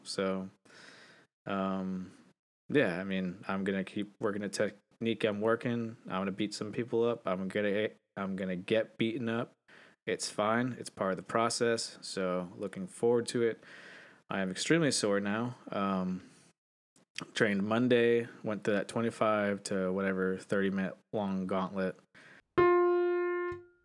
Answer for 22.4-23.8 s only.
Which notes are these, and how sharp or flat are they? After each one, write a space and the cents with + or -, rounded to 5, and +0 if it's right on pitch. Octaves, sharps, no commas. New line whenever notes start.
F4 +15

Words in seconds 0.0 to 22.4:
So, um, yeah, I mean, I'm gonna keep working the technique I'm working. I'm gonna beat some people up. I'm gonna I'm going to get beaten up. It's fine. It's part of the process. So, looking forward to it. I am extremely sore now. Um, trained Monday, went to that 25 to whatever 30 minute long gauntlet.